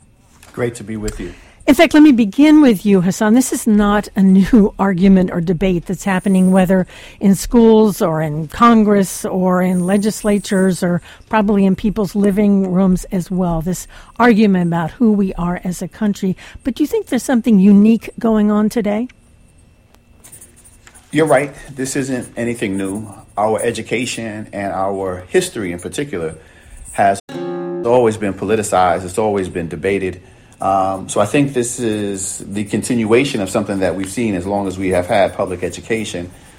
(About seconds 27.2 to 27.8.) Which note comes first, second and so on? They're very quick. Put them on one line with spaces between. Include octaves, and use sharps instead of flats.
C#4 C4 F3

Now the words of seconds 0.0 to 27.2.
Great to be with you. In fact, let me begin with you, Hasan. This is not a new argument or debate that's happening, whether in schools or in Congress or in legislatures or probably in people's living rooms as well. This argument about who we are as a country. But do you think there's something unique going on today? You're right. This isn't anything new. Our education and our history in particular has